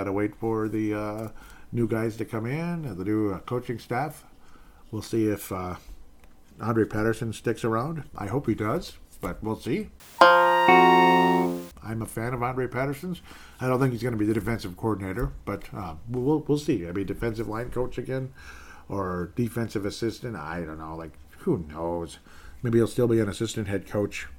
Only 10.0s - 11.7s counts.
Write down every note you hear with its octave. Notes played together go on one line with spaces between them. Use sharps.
F3 A#5
F2 F#4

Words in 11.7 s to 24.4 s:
I'm a fan of Andre Patterson's. I don't think he's going to be the defensive coordinator, but uh, we'll we'll see. I mean, defensive line coach again, or defensive assistant. I don't know. Like who knows? Maybe he'll still be an assistant head coach.